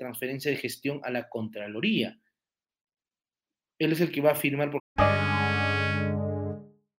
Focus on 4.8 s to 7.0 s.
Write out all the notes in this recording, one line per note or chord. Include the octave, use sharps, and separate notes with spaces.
G2 D3 G#3 C#4 D5 D#5 G#5